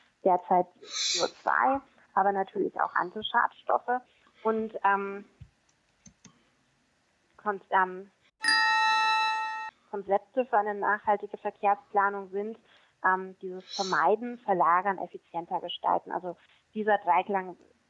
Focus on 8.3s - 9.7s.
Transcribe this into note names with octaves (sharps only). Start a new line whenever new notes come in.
A5 E6 A6 A#6